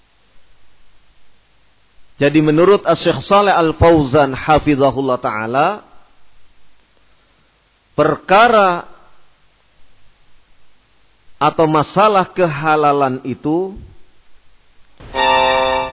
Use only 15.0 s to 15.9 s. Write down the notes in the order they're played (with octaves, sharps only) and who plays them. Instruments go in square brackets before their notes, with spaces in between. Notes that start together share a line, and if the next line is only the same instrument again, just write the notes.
[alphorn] C3 [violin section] A5 A#5 D6